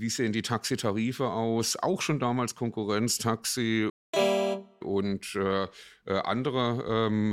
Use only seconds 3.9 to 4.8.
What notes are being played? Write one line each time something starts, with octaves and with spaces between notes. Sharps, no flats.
G3 A#3 E4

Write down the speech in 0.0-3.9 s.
wie sehen die Taxitarife aus? Auch schon damals Konkurrenztaxi